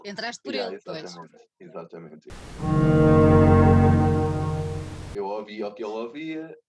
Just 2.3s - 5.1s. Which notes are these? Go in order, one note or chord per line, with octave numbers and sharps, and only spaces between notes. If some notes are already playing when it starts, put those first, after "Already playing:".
F#1 D#3